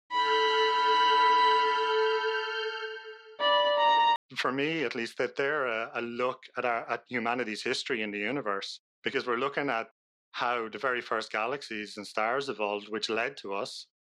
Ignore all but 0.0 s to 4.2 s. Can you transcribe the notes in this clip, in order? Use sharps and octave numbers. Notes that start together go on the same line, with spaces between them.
A4 B5 F6 G6
D5 B5
A#5